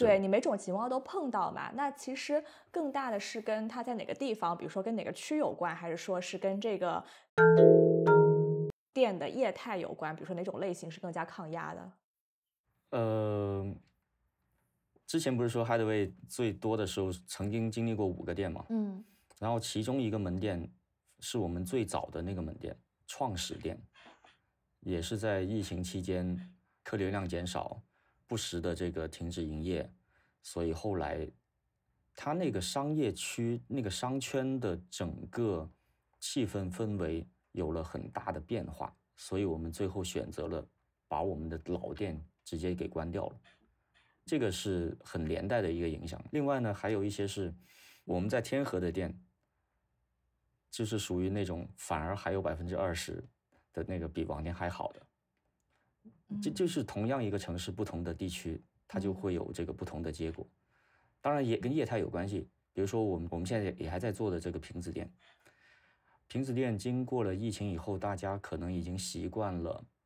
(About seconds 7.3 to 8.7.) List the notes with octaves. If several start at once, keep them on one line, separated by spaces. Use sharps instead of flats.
E3 A4 A5 F6 G6
E4 F#4 G#4 A#4 C5 E5
D#3 G#4 A#5 F6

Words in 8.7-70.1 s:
店的业态有关？比如说哪种类型是更加抗压的？呃，之前不是说 Hideaway 最多的时候曾经经历过五个店嘛？嗯然后其中一个门店是我们最早的那个门店，创始店，也是在疫情期间客流量减少，不时的这个停止营业，所以后来它那个商业区、那个商圈的整个气氛氛围有了很大的变化，所以我们最后选择了把我们的老店直接给关掉了。这个是很连带的一个影响。另外呢，还有一些是我们在天河的店，就是属于那种反而还有百分之二十的那个比往年还好的。这就是同样一个城市，不同的地区，它就会有这个不同的结果。当然也跟业态有关系，比如说我们我们现在也还在做的这个瓶子店，瓶子店经过了疫情以后，大家可能已经习惯了